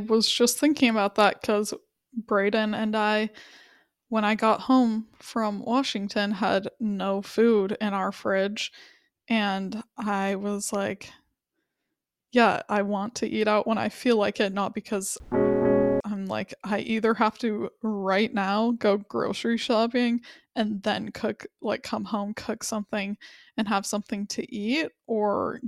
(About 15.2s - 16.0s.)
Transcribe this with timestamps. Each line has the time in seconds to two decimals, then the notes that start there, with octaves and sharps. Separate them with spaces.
15.32 B2 G#3 C#4
15.62 B2 G#3 C#4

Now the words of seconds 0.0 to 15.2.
was just thinking about that because Braden and I, when I got home from Washington, had no food in our fridge. And I was like, yeah, I want to eat out when I feel like it, not because